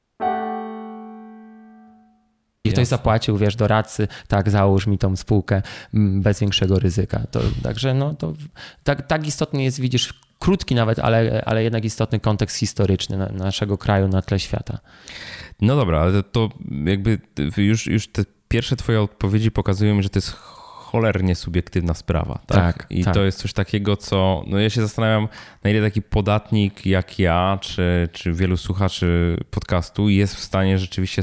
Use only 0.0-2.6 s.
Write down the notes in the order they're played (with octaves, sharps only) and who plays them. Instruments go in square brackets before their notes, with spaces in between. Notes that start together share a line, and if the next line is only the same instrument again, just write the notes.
[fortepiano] A3 G4 F#5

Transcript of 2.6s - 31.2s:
I ktoś zapłacił, wiesz, doradcy, tak, załóż mi tą spółkę mm, bez większego ryzyka. To, także no, to tak, tak istotny jest, widzisz, krótki nawet, ale, ale jednak istotny kontekst historyczny na, naszego kraju na tle świata. No dobra, ale to jakby już, już te pierwsze twoje odpowiedzi pokazują mi, że to jest cholernie subiektywna sprawa. Tak. tak I tak. to jest coś takiego, co. No ja się zastanawiam, na ile taki podatnik jak ja, czy, czy wielu słuchaczy podcastu jest w stanie rzeczywiście